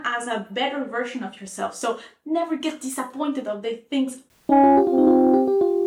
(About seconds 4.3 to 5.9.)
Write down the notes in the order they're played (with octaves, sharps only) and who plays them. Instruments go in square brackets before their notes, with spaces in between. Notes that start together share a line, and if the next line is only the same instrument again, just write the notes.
[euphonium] C#4 [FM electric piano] D#4
[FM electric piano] F4
G4
[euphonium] C4 [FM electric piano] F4
[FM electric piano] D#4
F4
G4
G4
F4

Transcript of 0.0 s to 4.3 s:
as a better version of yourself. So never get disappointed of the things.